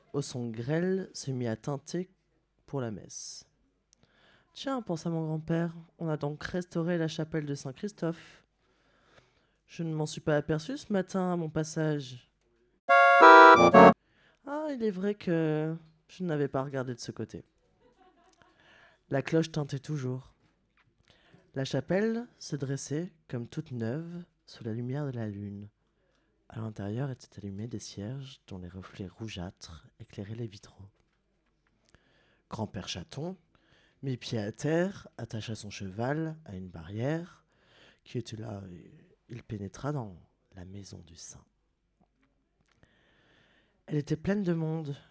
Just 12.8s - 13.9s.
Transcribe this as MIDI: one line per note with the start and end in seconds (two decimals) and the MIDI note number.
12.89 13.21 73
12.89 13.21 77
13.21 13.54 64
13.21 13.54 67
13.21 13.54 70
13.21 13.54 71
13.21 13.54 88
13.56 13.68 41
13.56 13.68 46
13.56 13.68 86
13.74 13.89 42
13.74 13.89 50
13.74 13.89 54
13.74 13.89 57
13.74 13.89 58
13.74 13.89 73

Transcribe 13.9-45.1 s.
Ah, il est vrai que je n'avais pas regardé de ce côté. La cloche tintait toujours. La chapelle se dressait comme toute neuve sous la lumière de la lune. À l'intérieur étaient allumés des cierges dont les reflets rougeâtres éclairaient les vitraux. Grand-père chaton mit pied à terre, attacha son cheval à une barrière qui était là, il pénétra dans la maison du saint. Elle était pleine de monde,